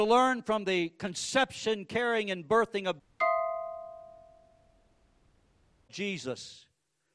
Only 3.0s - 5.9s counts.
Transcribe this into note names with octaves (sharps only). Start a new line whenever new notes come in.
E5 F5 C6 D#6 C7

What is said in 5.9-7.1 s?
Jesus